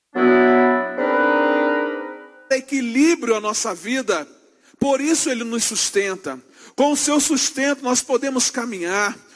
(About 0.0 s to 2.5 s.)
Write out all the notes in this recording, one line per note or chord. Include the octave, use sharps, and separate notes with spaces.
F#3 B3 D4 E4
C4 D4 D#4 G#4 A#4 B4